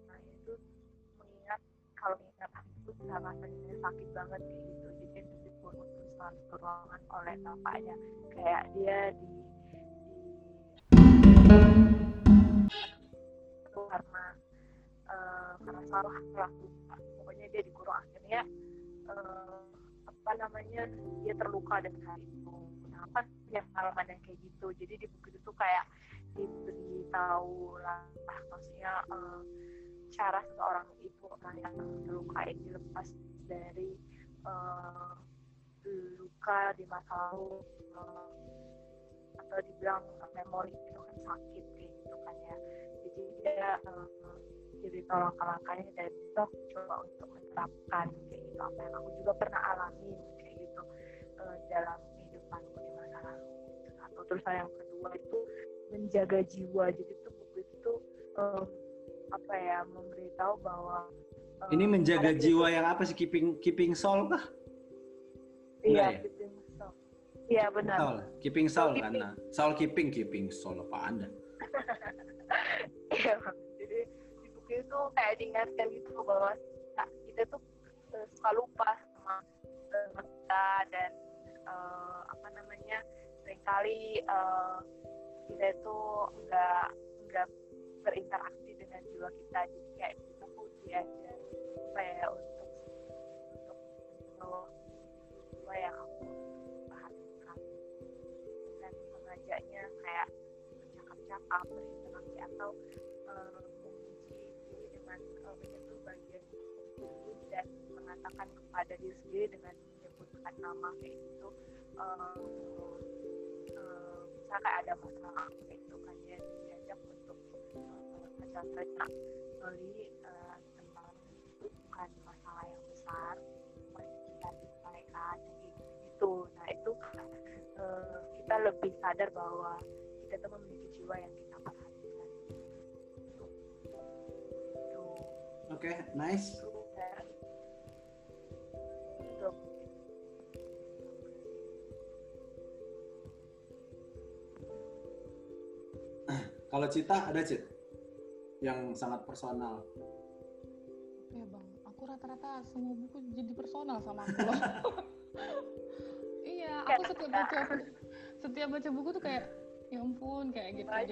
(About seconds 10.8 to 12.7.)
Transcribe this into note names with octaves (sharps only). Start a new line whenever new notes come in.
B3
C4
G3
G3
A3
G#3
A3
G#3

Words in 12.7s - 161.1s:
karena uh, karena salah melakukan pokoknya dia dikurung. Akhirnya uh, apa namanya dia terluka dan saat itu. Kenapa yang pengalaman yang kayak gitu jadi di buku itu kayak diberitahu lah maksudnya uh, cara seorang ibu yang terluka ini lepas dari uh, luka di masa lalu uh, atau dibilang memori itu kan sakit kayak gitu kan ya. Jadi dia uh, jadi tolong langkahnya dan dok coba untuk menerapkan kayak gitu apa yang aku juga pernah alami kayak gitu uh, dalam kehidupanku di masa lalu atau terus yang kedua itu menjaga jiwa. Jadi tuh buku itu um, apa ya memberitahu bahwa ini menjaga jiwa yang apa sih keeping keeping soul kah? Iya, ya? keeping soul. Iya benar. Soul. Keeping soul, soul karena soul keeping keeping soul apa anda? Iya, jadi di buku itu kayak diingatkan gitu bahwa kita tuh uh, suka lupa sama uh, kita dan uh, apa namanya sering kali uh, kita itu enggak enggak berinteraksi dengan jiwa kita jadi kayak kita pun diajar supaya untuk untuk mengelola jiwa yang perhatikan. Dan mengajaknya kayak bercakap bercakap berinteraksi atau uh, menguji diri dengan uh, menyentuh bagian diri dan mengatakan kepada diri sendiri dengan menyebutkan nama kayak gitu. Uh, uh, misalnya ada masalah kayak gitu kan dia diajak untuk baca-baca uh, uh, tentang itu bukan masalah yang besar melihat mereka jadi gitu. Nah itu uh, kita lebih sadar bahwa kita tuh memiliki jiwa yang kita perhatikan. Gitu. oke okay, nice Kalau Cita ada Cit yang sangat personal. Ya bang, aku rata-rata semua buku jadi personal sama aku. iya, aku setiap baca setiap baca buku tuh kayak ya ampun kayak gitu Baik.